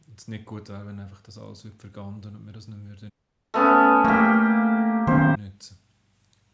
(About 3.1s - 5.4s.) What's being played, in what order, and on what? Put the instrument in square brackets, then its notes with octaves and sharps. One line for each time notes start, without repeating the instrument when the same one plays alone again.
[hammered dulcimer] A3 B3 C#4
[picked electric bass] A3 [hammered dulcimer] A#3 G4
[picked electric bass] D#3 B3 C#4 [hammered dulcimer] C5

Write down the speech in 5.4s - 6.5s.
nutzen